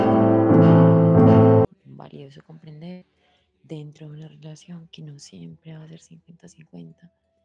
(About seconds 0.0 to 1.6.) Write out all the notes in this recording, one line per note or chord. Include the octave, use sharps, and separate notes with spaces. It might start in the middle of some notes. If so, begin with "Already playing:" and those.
Already playing: A2 G3 C4 E4
A2 E3 A3 C4
A2 A3 C4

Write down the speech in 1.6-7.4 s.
valioso comprender dentro de una relación que no siempre va a ser 50-50,